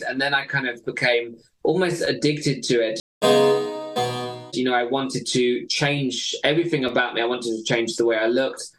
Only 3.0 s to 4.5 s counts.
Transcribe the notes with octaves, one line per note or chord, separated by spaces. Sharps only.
C#3 G#3 B3 D#4
B2 B3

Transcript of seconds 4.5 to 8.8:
You know, I wanted to change everything about me. I wanted to change the way I looked,